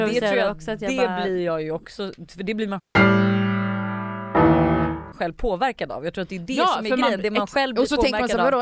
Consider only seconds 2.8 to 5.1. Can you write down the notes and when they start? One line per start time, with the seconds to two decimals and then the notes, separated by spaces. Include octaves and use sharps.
2.95 A2 G3 F6 C7
4.35 A1 D#2 E3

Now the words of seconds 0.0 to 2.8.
provocerad jag, också att jag det bara- blir jag ju också, för det blir man